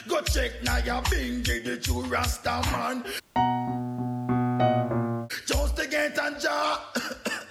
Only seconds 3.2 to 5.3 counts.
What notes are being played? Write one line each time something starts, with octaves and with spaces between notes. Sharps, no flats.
B2 F#5 A#5
B2
B2
B2
A#2 D#5 F#5
A#2